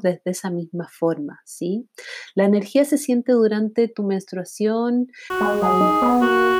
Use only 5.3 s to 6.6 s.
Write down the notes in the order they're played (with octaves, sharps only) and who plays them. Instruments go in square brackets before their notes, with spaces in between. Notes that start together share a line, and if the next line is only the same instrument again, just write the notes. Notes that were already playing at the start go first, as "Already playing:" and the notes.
Already playing: [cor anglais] F#4
[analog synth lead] G#3
[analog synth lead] F#3 [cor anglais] G#4
[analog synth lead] D#4
B3
[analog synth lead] A#3 [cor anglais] F#4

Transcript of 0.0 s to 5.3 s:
desde esa misma forma, ¿sí? La energía se siente durante tu menstruación,